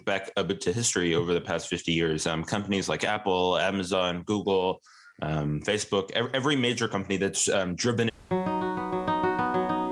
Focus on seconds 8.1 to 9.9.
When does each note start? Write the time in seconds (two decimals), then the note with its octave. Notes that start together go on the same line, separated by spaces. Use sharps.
8.31 F#3
8.46 D#4
8.61 F#4
8.77 B3
8.92 F#3
9.07 D#4
9.23 F#4
9.39 B3
9.54 F#3
9.69 D#4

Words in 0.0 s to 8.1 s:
back a bit to history over the past 50 years, um, companies like Apple, Amazon, Google, um, Facebook, every, major company that's um, driven